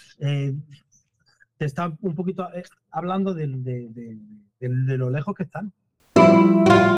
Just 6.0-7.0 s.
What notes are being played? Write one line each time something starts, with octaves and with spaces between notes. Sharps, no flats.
F3 G3 E4
F#4
F4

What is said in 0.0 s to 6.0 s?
Eh, te está un poquito eh, hablando de, de- de- de lo lejos que están.